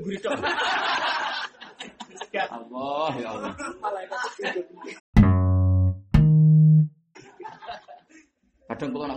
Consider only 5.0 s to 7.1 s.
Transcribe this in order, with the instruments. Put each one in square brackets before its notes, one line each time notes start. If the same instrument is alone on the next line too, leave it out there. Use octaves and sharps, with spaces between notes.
[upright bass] G#2
F#2
D#3